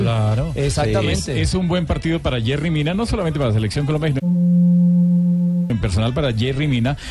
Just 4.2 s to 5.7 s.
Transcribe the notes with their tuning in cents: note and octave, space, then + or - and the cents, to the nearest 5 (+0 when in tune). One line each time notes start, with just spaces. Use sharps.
F3 +10